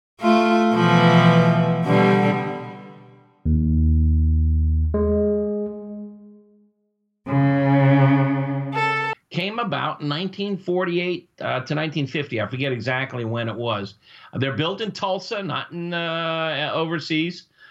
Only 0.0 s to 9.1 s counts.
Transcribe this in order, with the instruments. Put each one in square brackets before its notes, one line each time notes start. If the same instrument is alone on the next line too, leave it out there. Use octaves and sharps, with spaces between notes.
[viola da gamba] A3 F4
B2 E3 F3
B2 D3 G3
[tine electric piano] D#2
G#3
[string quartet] C#3
A4